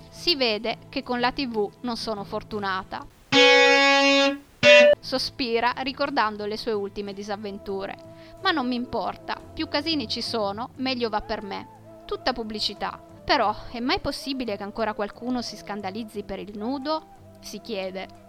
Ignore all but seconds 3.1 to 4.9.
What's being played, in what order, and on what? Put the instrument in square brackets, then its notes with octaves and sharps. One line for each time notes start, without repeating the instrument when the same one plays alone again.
[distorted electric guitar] C#4 [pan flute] B4
[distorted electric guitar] B3 [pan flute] D5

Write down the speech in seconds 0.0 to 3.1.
Si vede che con la TV non sono fortunata.